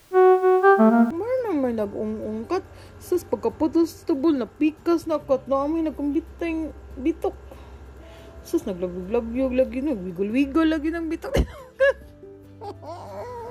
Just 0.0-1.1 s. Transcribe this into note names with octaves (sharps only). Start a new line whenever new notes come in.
F#4
F#4
G4
A3
A#3